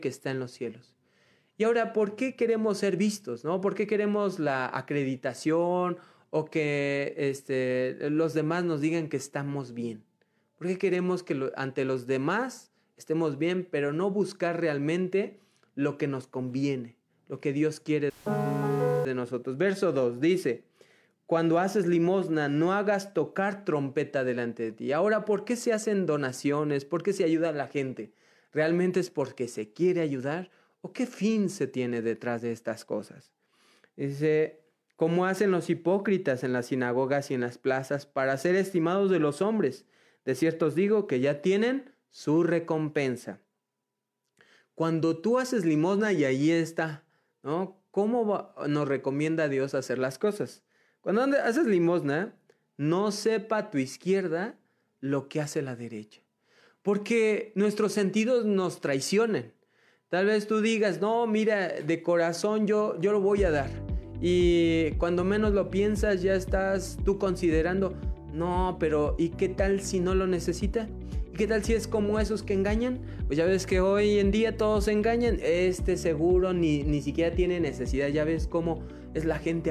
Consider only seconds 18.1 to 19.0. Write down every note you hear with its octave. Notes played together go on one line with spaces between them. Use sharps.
D3 G#3
C#4
G#4
B4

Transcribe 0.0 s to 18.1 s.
que está en los cielos. Y ahora, ¿por qué queremos ser vistos? ¿no? ¿Por qué queremos la acreditación o que este, los demás nos digan que estamos bien? ¿Por qué queremos que ante los demás estemos bien, pero no buscar realmente lo que nos conviene, lo que Dios quiere